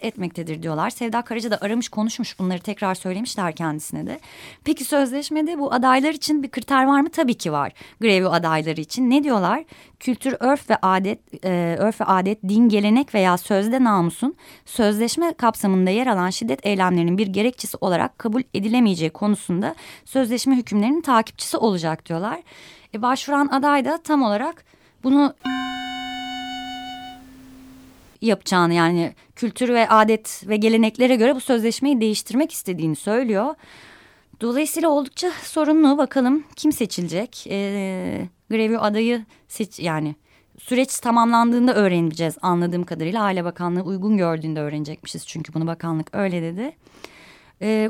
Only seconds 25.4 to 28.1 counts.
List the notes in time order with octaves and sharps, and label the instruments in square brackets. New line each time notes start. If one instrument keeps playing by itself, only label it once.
[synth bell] C4 A6 [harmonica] F#5